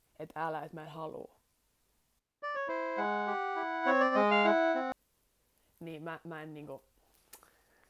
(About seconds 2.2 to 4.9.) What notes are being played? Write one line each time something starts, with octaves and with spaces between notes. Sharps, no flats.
D5
C#5
E4 C5
G#3 F#5
G4
E4
C4 C#5
D5
G#3 D#5
F5
E4 F#5
C4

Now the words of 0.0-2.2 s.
että älä, että mä en halua.